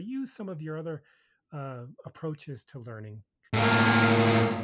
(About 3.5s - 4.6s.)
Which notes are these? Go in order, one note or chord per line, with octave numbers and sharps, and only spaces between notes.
A2 A#3